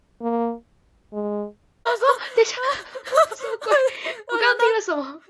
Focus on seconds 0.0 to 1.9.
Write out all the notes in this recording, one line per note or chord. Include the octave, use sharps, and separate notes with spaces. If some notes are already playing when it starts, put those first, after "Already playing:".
A#3
G#3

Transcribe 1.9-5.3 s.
一下，什么鬼？我刚刚听了什么？